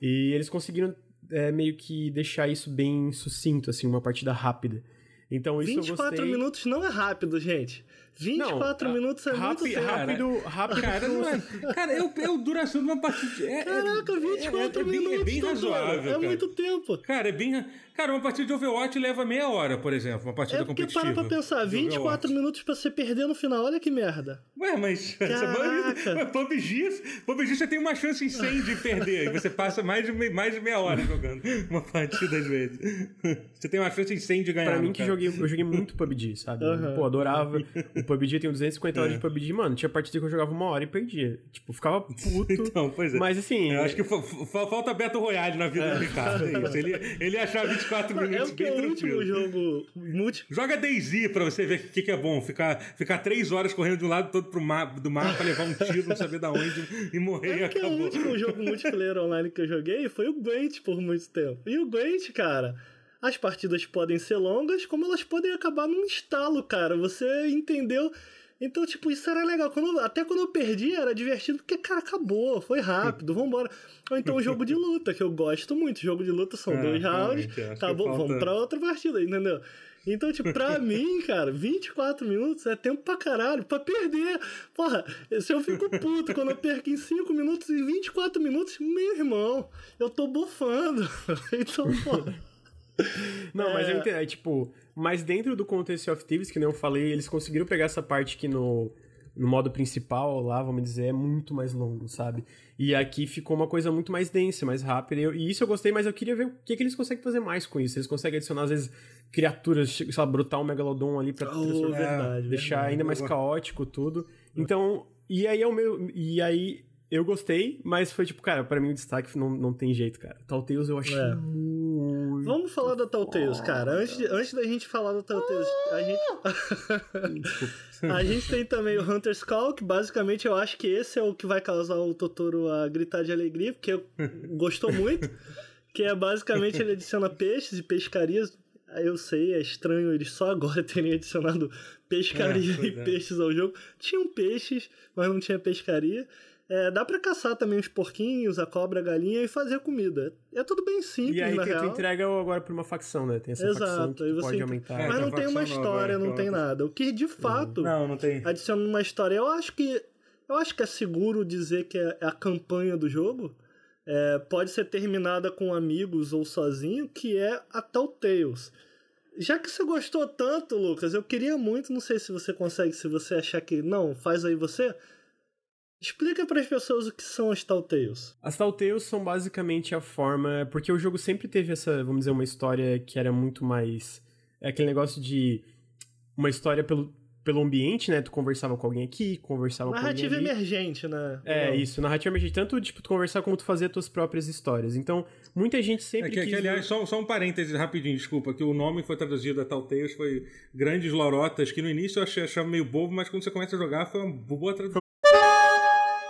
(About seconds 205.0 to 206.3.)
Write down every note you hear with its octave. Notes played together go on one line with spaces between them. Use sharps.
D5
G#4
G#5